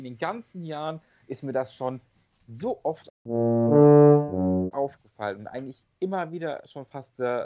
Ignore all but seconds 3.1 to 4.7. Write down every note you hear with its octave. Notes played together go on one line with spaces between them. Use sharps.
A#2
D3
F#2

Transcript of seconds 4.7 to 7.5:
aufgefallen und eigentlich immer wieder schon fast der,